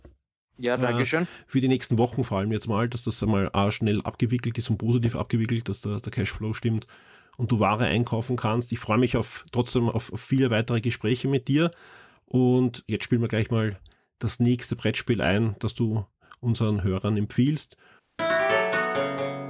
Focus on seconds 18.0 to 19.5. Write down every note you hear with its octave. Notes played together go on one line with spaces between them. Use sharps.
E4
F#4
G4
F#3 A4
B3 F#4
C#3
C#3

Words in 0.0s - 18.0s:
Ja, danke schön. Äh, für die nächsten Wochen vor allem jetzt mal, dass das einmal A, schnell abgewickelt ist und positiv abgewickelt, dass der, der Cashflow stimmt und du Ware einkaufen kannst. Ich freue mich auf trotzdem auf, auf viele weitere Gespräche mit dir. Und jetzt spielen wir gleich mal das nächste Brettspiel ein, das du unseren Hörern empfiehlst.